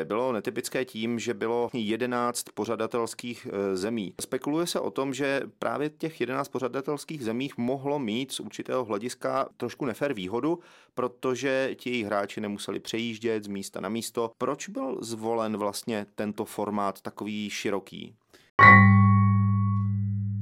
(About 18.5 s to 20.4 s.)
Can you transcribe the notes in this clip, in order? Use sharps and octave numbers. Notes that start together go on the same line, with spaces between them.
G#2 G3 C#6 A#6 B6